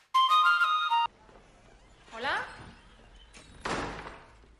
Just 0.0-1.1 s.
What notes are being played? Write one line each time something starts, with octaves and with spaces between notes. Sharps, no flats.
C6
D#6
F6
F6
D#6
A#5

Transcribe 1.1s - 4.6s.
¿Hola?